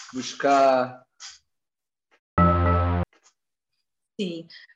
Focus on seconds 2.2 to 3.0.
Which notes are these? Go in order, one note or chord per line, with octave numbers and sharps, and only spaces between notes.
F2 F3
F3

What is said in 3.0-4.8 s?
Sim.